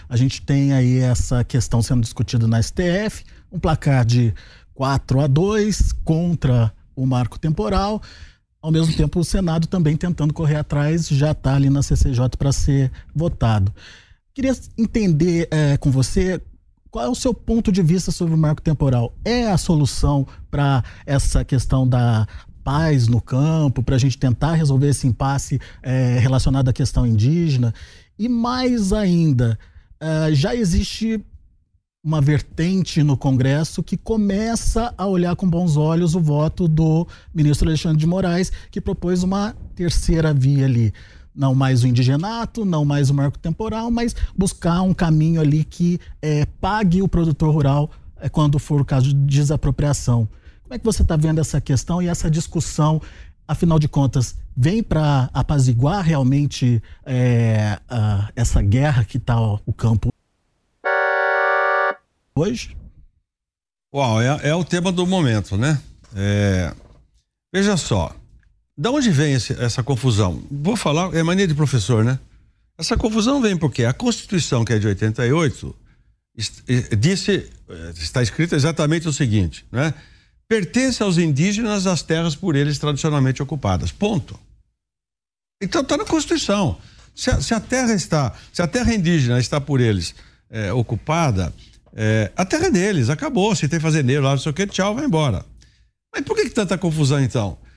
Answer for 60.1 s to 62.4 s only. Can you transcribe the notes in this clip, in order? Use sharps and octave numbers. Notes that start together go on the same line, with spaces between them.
G4 A#4 C#5 D5 F#5